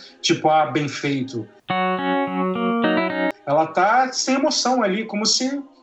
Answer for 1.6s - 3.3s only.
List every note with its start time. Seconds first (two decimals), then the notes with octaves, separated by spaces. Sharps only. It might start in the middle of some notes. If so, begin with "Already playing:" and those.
1.70 F#3 F#4
1.99 C#4
2.27 F#3
2.55 A#3
2.84 F#3 D#4
2.97 E4
3.10 C#4 D#4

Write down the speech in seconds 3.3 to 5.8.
Ela tá sem emoção ali, como se.